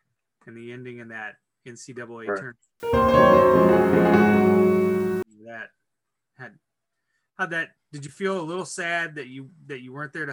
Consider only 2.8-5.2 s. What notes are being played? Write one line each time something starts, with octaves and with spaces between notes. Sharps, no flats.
A#4
D#2 C5
C5
D#3 F#3 C#5
F#2 C5
F3 G#3
F#4
F#2 G#4
F3 G#3 F#4
G#4
G#2 F#4
F#3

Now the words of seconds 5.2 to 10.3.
that had how that did you feel a little sad that you that you weren't there to